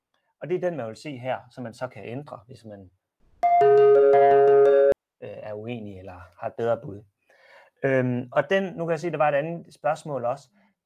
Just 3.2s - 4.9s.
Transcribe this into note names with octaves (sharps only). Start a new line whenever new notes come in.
F5
G#4
G#4
C#5
F5
G#4
G#4
C#5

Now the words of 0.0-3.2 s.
Og det er den, man vil se her, som man så kan ændre, hvis man